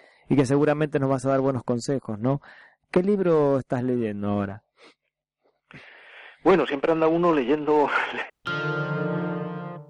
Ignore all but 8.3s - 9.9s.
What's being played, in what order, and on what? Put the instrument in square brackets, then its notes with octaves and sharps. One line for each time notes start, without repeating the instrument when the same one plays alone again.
[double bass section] D3 D#3 [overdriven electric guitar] F3 [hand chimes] F6